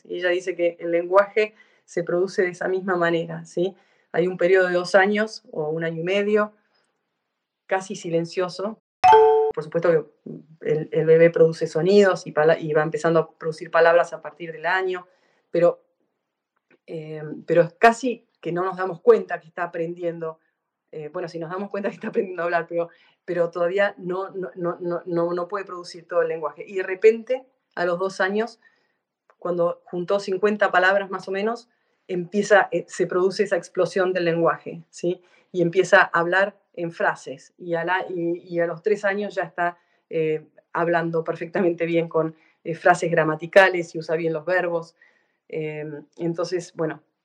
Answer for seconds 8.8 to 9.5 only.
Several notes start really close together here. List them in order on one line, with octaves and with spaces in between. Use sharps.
F#5 A5 A4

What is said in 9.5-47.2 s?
Por supuesto que el, bebé produce sonidos y, va empezando a producir palabras a partir del año, pero, eh, pero es casi que no nos damos cuenta que está aprendiendo eh, bueno, si nos damos cuenta que está aprendiendo a hablar, pero, pero todavía no, no, no, no, puede producir todo el lenguaje. Y de repente, a los dos años, cuando juntó 50 palabras más o menos, empieza, eh, se produce esa explosión del lenguaje, ¿sí? Y empieza a hablar en frases. Y a, los tres años ya está eh, hablando perfectamente bien con frases gramaticales y usa bien los verbos. entonces, bueno,